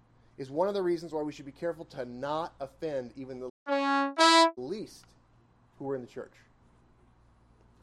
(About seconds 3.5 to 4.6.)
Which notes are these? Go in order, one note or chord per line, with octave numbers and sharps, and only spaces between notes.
C#4
E4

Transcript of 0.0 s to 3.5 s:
is one of the reasons why we should be careful to not offend even the